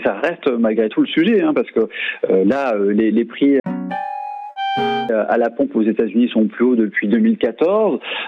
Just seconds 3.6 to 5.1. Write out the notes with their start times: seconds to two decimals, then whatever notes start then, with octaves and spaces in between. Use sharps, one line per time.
3.66 F#3 B3 C#4
3.91 D5 G5 G#5
4.57 G5
4.77 C3 A#3 G#4